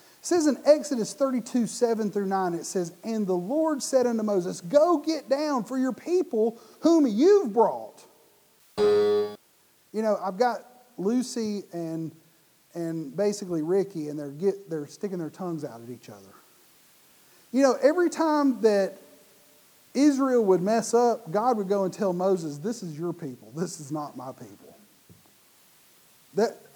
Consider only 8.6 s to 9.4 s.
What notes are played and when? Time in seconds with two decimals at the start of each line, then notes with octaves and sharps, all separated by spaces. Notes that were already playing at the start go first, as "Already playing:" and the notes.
8.78 G#2